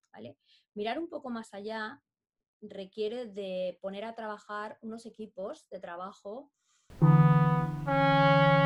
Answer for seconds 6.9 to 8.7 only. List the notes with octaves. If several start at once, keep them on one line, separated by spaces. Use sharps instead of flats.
D3 E3 B3
C#4